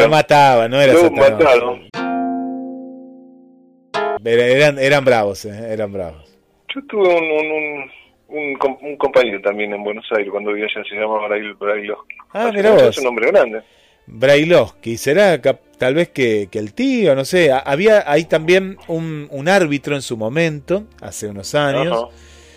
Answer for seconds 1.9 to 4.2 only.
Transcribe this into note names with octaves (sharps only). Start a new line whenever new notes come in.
F3 A#3 C4 F4
G#3 E4 F4 G#4 A4